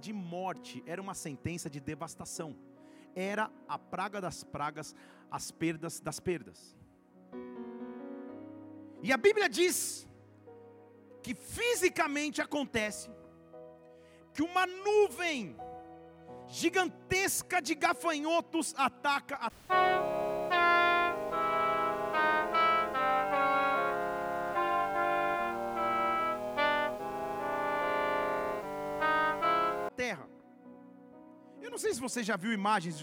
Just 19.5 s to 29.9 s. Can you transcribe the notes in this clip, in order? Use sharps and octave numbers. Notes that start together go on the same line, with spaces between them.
C#3 F3 G#3 F#4
C3 D#3 G#3 F4
C3 E3 G#3 E4
A2 F3 G#3 D#4
E4
D3 G3 C4
C#4
C#3 F3 G#3
D3 G3 F4
F4
A#2 G3
E4
B2 G#3
D4
C3 E3 G#3
D4
C3 F3 G#3
D3 G3
D#4
C#3 F3 G#3 E4